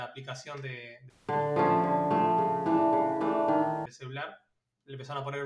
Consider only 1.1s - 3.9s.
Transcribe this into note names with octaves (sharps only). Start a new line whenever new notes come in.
D3
F3 A3 C#4
D3
F3 A3 C#4
C#3
E3 A3 D4
C#3
E3 A3 D4
D#3